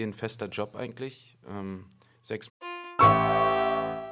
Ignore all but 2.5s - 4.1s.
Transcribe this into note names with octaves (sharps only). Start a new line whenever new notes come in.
F4
A1 G4 E5 C#6 E6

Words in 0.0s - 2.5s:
ein fester Job eigentlich. Ähm, sechs